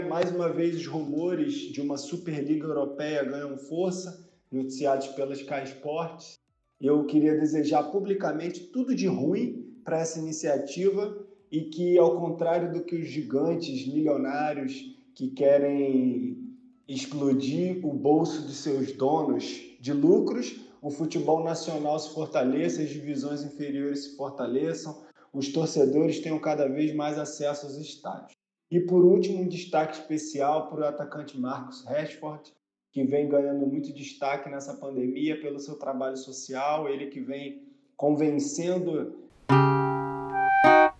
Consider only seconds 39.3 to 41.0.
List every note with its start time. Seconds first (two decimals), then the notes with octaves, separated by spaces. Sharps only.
39.49 C#3 G4
40.32 G5
40.64 D#4 F#4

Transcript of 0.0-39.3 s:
mais uma vez os rumores de uma Superliga Europeia ganham força, noticiados pela Sky Sports. Eu queria desejar publicamente tudo de ruim para essa iniciativa e que, ao contrário do que os gigantes milionários que querem explodir o bolso de seus donos de lucros, o futebol nacional se fortaleça, as divisões inferiores se fortaleçam, os torcedores tenham cada vez mais acesso aos estádios. E por último, um destaque especial para o atacante Marcos Rashford, que vem ganhando muito destaque nessa pandemia pelo seu trabalho social, ele que vem convencendo